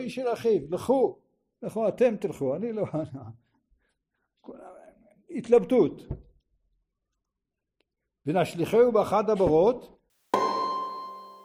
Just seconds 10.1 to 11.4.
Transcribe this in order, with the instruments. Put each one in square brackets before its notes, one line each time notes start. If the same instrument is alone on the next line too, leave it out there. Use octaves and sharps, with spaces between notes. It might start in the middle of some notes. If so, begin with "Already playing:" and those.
[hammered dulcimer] C6